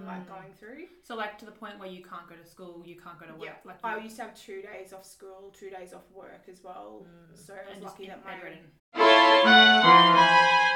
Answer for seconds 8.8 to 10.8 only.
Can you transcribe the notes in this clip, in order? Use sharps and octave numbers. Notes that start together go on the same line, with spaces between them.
E4 F4 A4 C#5 A5 C6
A3 F#5
E3 F3 C6
C5 G#5 B5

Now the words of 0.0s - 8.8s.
like going through. So like to the point where you can't go to school, you can't go to work. Yeah, Like I used to have two days off school, two days off work as well. Mm. So I was and just lucky that my bedridden.